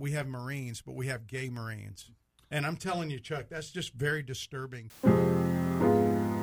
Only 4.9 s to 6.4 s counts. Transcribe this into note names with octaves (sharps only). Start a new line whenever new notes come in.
F2 C3 G#3 C4
G#2 G#3 B3 F4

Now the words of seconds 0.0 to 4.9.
we have Marines, but we have gay Marines. And I'm telling you, Chuck, that's just very disturbing